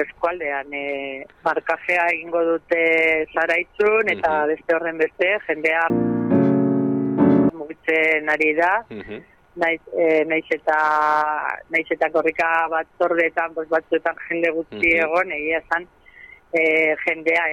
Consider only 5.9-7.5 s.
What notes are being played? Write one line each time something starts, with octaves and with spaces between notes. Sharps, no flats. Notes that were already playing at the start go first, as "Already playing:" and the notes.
Already playing: C2 A#2 F3 A#3 D4
C#3 F#3 A3
F2 C#3 F#3 A3 D4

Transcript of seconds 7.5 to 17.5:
mugitzen ari da mhm. Naiz, e, naiz eta naiz eta korrika bat zordetan batzuetan jende gutxi egon egia esan e, jendea